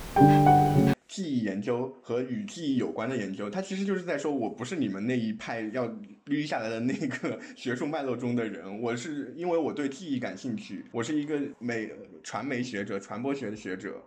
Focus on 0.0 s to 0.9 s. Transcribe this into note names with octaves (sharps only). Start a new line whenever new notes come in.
D3 G3 G5
F#5
C#3 F#3 A3